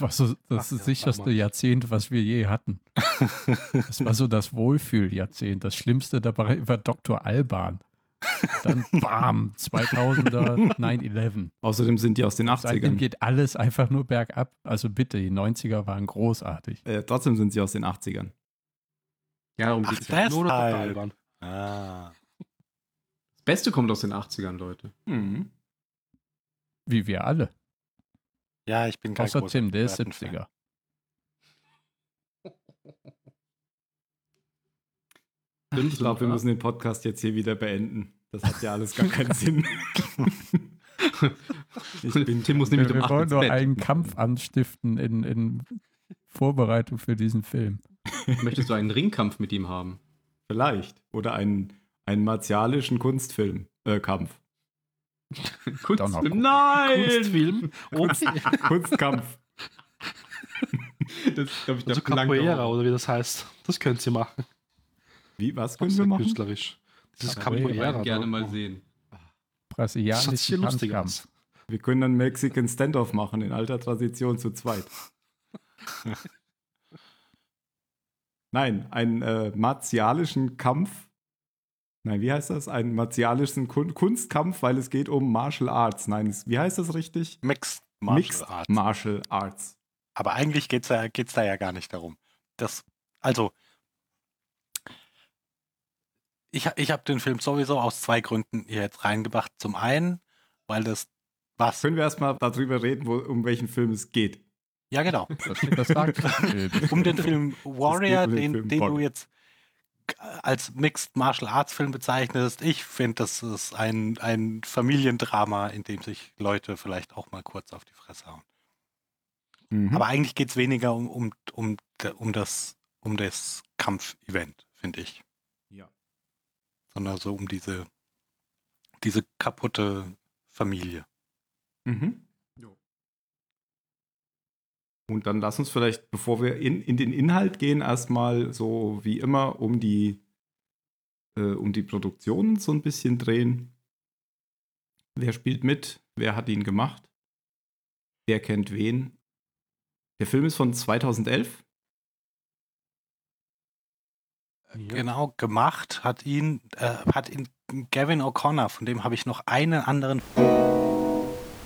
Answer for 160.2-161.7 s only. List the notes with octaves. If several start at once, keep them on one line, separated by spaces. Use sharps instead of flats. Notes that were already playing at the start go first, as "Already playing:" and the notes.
C3 A3 A#3 D#4 F#4 B4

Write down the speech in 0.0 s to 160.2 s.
war so das Ach ja, sicherste. Jahrzehnt, was wir je hatten. Das war so das Wohlfühljahrzehnt. Das Schlimmste dabei war Dr. Alban. Dann bam, 2000er 9-11. Außerdem sind die aus den Seitdem 80ern. geht alles einfach nur bergab. Also bitte, die 90er waren großartig. Äh, trotzdem sind sie aus den 80ern. Ja, darum Ach, geht's ja. Nur noch total albern. Ah. Das Beste kommt aus den 80ern, Leute. Mhm. Wie wir alle. Ja, ich bin kein Außer Tim, der ist Burton-Fan. 70er. Ich glaube, wir müssen den Podcast jetzt hier wieder beenden. Das hat ja alles gar keinen Sinn. ich bin Tim muss Wir, nämlich um wir 8 wollen nur einen Kampf anstiften in, in Vorbereitung für diesen Film. Möchtest du einen Ringkampf mit ihm haben? vielleicht. Oder einen, einen martialischen Kunstfilm, äh, Kampf. Kunstfilm? Nein! Kunstfilm? Okay. Kunstkampf. Das glaube ich, Also der verlangt Capoeira oder wie das heißt. Das könnt ihr machen. Wie, was Das können ist wir machen? künstlerisch. Dieses Capoeira, Ich gerne ne? mal sehen. Kampfkampf. aus. Wir können dann Mexican Standoff machen, in alter Tradition zu zweit. Nein, einen äh, martialischen Kampf. Nein, wie heißt das? Einen martialischen Kun Kunstkampf, weil es geht um Martial Arts. Nein, es, wie heißt das richtig? Mixed Martial Mixed Arts. Martial Arts. Aber eigentlich geht's da, geht's da ja gar nicht darum. Das, also, ich, ich habe den Film sowieso aus zwei Gründen hier jetzt reingebracht. Zum einen, weil das was. Können wir erstmal darüber reden, wo, um welchen Film es geht? Ja, genau. Das, das sagt. Um den Film Warrior, um den den, Film den du jetzt als Mixed Martial Arts Film bezeichnest. Ich finde, das ist ein, ein Familiendrama, in dem sich Leute vielleicht auch mal kurz auf die Fresse hauen. Mhm. Aber eigentlich geht's weniger um, um, um, um das, um das Kampfevent, finde ich. ja. Sondern so um diese, diese kaputte Familie. Mhm. Und dann lass uns vielleicht, bevor wir in, in den Inhalt gehen, erstmal so wie immer um die, äh, um die Produktion so ein bisschen drehen. Wer spielt mit? Wer hat ihn gemacht? Wer kennt wen? Der Film ist von 2011. Genau, gemacht hat ihn, äh, hat ihn Gavin O'Connor, von dem habe ich noch einen anderen